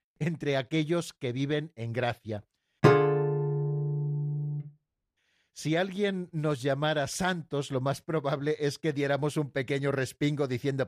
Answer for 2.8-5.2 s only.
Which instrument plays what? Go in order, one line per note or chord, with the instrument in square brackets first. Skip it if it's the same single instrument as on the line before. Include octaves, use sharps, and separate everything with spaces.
[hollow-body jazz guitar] D3 F4 G#4 A4